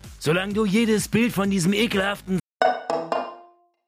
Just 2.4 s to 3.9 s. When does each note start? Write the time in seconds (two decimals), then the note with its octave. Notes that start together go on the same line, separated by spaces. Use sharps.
2.62 F#5
2.90 E3
3.12 F4